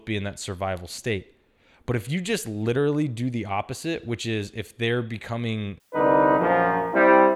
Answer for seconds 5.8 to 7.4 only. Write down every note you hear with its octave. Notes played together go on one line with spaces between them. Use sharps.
C2 D3 D#4 B4
A#1 F#2 F3
G3 C4 E4